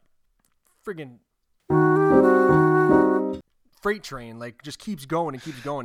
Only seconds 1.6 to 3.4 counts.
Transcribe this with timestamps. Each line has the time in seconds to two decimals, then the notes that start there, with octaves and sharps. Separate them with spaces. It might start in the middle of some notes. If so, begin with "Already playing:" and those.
1.70 D#3 F#4
1.96 G4
2.10 G3 C4 D#4
2.22 F#4
2.49 D#3
2.89 G3 C4 D#4